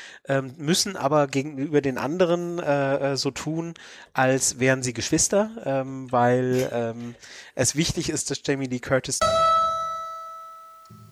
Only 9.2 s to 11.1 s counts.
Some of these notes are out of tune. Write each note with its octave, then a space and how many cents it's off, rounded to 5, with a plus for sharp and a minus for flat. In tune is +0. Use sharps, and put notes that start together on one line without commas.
E5 -15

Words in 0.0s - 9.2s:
ähm, müssen aber gegenüber den anderen äh, äh, so tun, als wären sie Geschwister, ähm, weil ähm, es wichtig ist, dass Jamie Lee Curtis